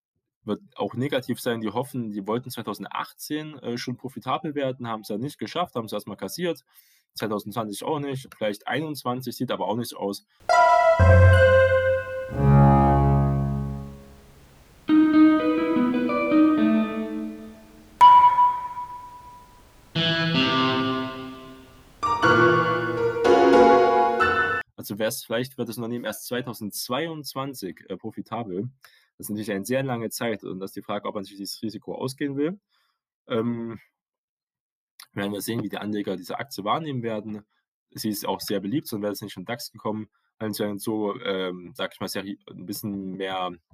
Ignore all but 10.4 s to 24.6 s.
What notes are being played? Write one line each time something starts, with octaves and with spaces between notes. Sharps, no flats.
E5 F5 B5
E5
F#2 C5
F#6
C#2 C#3
D#4
D#4
B4
E4
B3
B4
D5
D#4
A3
B5
E3
C3
A#5 D6
A#2 E3 C#6 F6 F#6 F#7
A#4
C#4 F4 F#4 G#4 A#4 B4
A#3 F#4 B4 F5 G#5
E6 F#6 A6 E7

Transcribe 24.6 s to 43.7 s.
Also vielleicht wird das Unternehmen erst 2022 äh, profitabel. Das ist natürlich eine sehr lange Zeit und das ist die Frage, ob man sich dieses Risiko ausgehen will. Ähm, werden wir sehen, wie die Anleger diese Aktie wahrnehmen werden. Sie ist auch sehr beliebt, sonst wäre es nicht schon DAX gekommen anscheinend so, ähm, sag ich mal, Serie, ein bisschen mehr